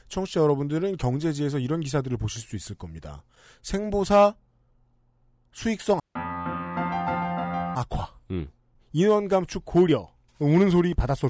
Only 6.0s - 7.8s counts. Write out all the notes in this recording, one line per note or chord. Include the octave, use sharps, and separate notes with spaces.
F2
F3
F3 F5 A5
G5
F3 F5 A5
G5
F2 F5
G5